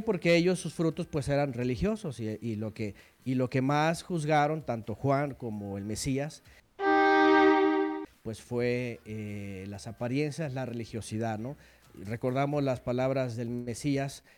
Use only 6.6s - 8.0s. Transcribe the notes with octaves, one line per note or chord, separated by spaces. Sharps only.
D#4 G4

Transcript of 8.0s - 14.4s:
pues fue eh, las apariencias, la religiosidad, ¿no? Recordamos las palabras del Mesías